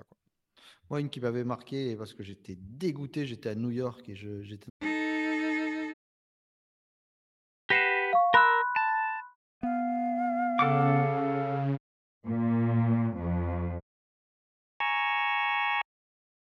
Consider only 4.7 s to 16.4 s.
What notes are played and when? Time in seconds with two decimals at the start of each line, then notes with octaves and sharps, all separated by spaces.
4.81 D#4 A4
7.70 G4 B4 F#5 A#6 C7 E7
8.13 F5 C#6
8.34 A#4 B5 C6 E6 F#6
8.76 A5
9.63 B3 F5
10.59 C#3 A4 F#5 D6
12.26 A#2
13.18 F2
14.80 G#5 A#5 C#6 E6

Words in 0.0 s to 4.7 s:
Quoi. Moi, une qui m'avait marqué parce que j'étais dégoûté, j'étais à New York et j'étais